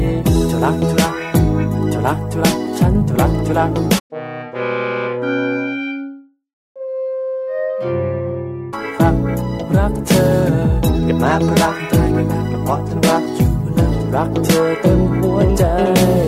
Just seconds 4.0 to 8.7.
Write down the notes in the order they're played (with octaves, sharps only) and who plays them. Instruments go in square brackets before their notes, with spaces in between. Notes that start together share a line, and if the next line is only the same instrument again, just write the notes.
[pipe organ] B2 [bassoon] D#3
[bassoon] B2 [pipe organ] G3 G#3 [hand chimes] C5
[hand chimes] C#4 F6 F#6 [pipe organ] G5
[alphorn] C5
[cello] D#5
[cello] F#2 G3 [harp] C3 F4 F#4
[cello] G3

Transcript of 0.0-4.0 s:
จะรักจะรักจะรักจะรักฉันจะรักจะรัก